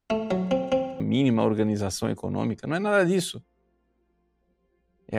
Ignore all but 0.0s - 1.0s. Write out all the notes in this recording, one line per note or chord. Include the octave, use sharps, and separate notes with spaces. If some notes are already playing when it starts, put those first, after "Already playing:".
A3
F#3
C4
C4